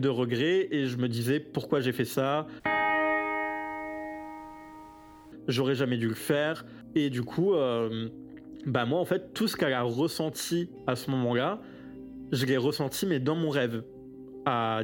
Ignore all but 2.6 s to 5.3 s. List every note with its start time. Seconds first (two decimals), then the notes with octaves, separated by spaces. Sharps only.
2.66 D#4 G#4